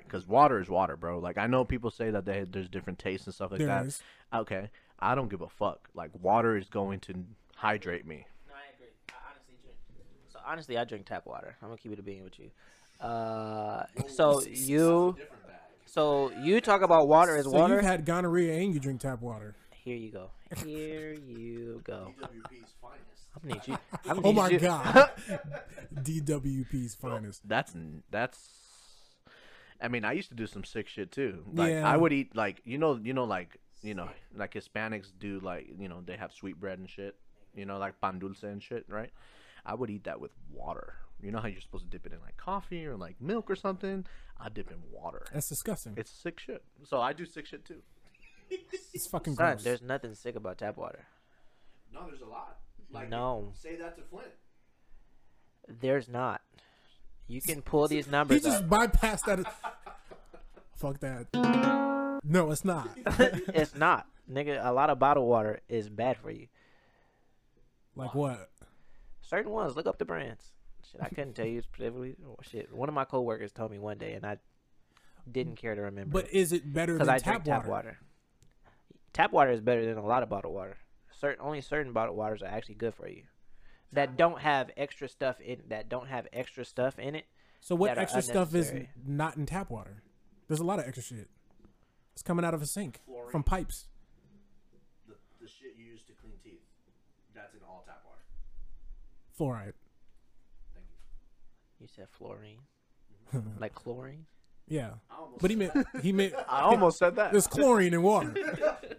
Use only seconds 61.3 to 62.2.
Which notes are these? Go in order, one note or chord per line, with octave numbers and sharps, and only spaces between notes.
B3
A#3
C4
C#4